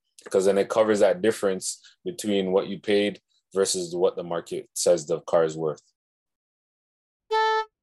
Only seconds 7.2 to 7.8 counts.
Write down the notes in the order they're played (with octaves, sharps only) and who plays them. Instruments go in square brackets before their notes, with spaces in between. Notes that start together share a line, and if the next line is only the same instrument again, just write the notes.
[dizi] A4